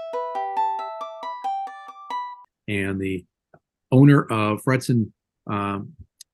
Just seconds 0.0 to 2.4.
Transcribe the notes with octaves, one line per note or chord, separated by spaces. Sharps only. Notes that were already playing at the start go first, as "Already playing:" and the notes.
Already playing: E5
B4
G4
A5
E5
D6
B5
G5
D5
D6
B5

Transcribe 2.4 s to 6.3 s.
and the owner of Fretzin.com.